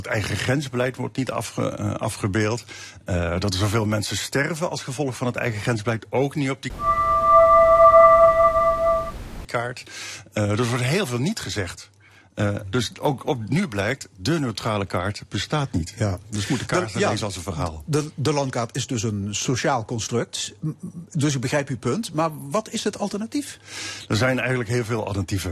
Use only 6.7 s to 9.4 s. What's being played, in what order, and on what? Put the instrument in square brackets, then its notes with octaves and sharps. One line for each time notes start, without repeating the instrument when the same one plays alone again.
[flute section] E5 D6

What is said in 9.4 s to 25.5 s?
kaart. dus er wordt heel veel niet gezegd. Uh, dus ook op nu blijkt, de neutrale kaart bestaat niet. Ja. Dus moet de kaart de, ja, als een verhaal. De, de landkaart is dus een sociaal construct. Dus ik begrijp uw punt. Maar wat is het alternatief? Er zijn eigenlijk heel veel alternatieven.